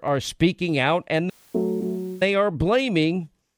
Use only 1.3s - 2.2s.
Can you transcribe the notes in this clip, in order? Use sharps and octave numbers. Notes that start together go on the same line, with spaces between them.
F#3 A3
F#3